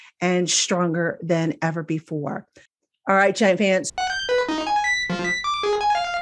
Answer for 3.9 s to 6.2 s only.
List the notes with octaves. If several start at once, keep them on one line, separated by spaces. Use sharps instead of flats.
F#5
G6
B4
D#4
G#5
B6
F3
B6
D6
G#4
G#5
F5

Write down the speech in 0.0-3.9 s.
and stronger than ever before. All right, Giant fans.